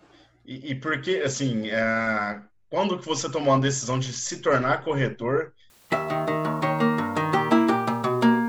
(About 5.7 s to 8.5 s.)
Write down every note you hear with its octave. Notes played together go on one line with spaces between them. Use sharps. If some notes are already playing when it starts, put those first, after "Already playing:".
D#2 E5
D#3
D#3
D#2
D#3 C#5
A#3
G2
D#3
A#2 G4
A#3 E4
A#2 G4
A#2
B2
A#3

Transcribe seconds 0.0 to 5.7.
E, e porque, assim, é, quando que você tomou a decisão de se tornar corretor